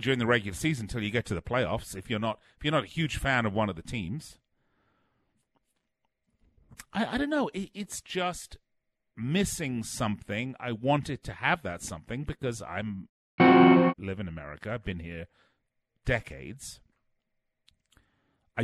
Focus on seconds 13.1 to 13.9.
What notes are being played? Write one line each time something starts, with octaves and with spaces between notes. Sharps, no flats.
F3 C4 F#4